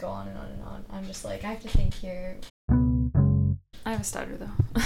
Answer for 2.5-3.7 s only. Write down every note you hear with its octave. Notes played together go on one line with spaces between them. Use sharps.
C#2 B2 G#3 B3
F#1 F#2 C#3 G#3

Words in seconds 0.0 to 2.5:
go on and on and on. I'm just like I have to think here.